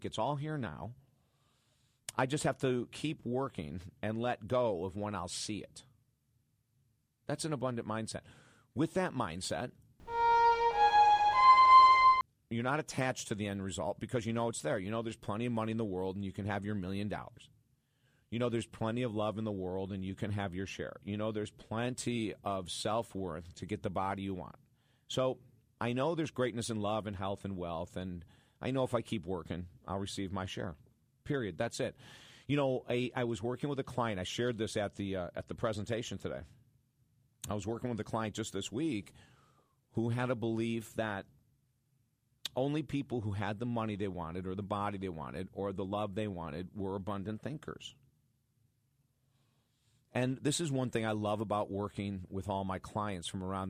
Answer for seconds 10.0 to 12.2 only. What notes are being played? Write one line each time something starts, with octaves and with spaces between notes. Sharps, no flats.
A#4
G#5
C6
C6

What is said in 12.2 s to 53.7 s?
you're not attached to the end result because you know it's there. You know there's plenty of money in the world and you can have your million dollars. You know there's plenty of love in the world and you can have your share. You know there's plenty of self worth to get the body you want. So I know there's greatness in love and health and wealth, and I know if I keep working, I'll receive my share. Period. That's it. You know, I, I was working with a client. I shared this at the uh, at the presentation today. I was working with a client just this week who had a belief that only people who had the money they wanted, or the body they wanted, or the love they wanted were abundant thinkers. And this is one thing I love about working with all my clients from around